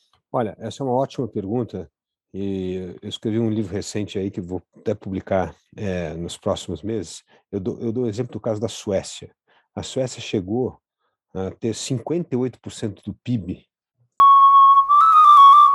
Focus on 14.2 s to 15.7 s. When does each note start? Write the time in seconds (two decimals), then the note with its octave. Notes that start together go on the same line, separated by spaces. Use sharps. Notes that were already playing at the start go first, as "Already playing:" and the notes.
Already playing: C#6
14.89 D6
15.01 E6
15.13 D#6
15.24 D6
15.37 C#6
15.53 D6